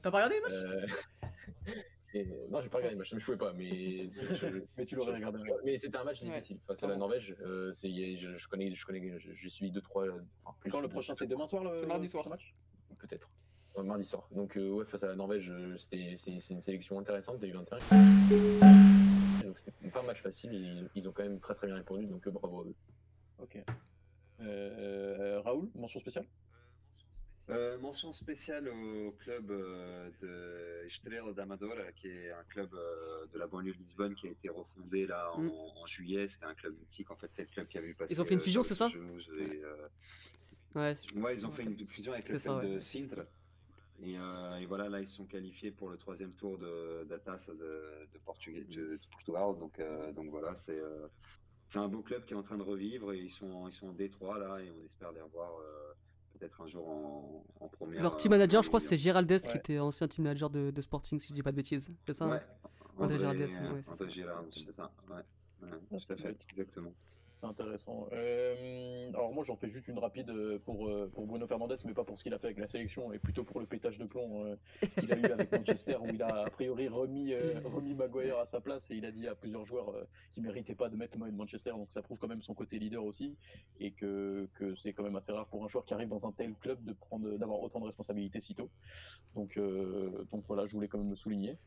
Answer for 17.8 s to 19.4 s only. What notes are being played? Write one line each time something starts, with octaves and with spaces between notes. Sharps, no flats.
G3
G#4
G3